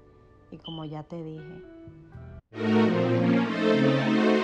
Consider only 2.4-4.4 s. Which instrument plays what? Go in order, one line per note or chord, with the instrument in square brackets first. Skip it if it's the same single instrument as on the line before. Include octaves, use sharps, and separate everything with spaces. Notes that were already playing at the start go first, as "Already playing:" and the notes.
[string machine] A2 A3 D#4 F#4 A#4
A#2 F3 C4
F3 A#3 C#4
A3 D#4 A4 C5
C#3 A3 C4 D#4 A4
A3 D#4 F#4 C5